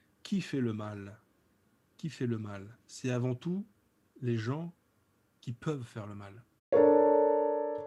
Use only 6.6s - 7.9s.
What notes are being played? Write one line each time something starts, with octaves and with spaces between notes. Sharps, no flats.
D4 A4 A#4 C#5